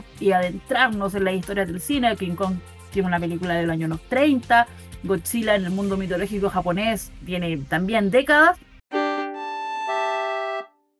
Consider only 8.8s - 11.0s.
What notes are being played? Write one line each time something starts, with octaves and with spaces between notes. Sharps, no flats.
D4 G4
A5
G4 E5